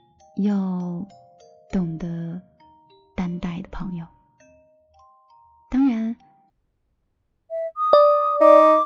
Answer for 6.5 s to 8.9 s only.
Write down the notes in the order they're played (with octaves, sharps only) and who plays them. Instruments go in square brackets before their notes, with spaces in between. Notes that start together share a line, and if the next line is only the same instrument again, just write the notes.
[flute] E5
D#6
[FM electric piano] D5
[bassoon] D#4 [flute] D6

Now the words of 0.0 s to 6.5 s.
又懂得担待的朋友。当然，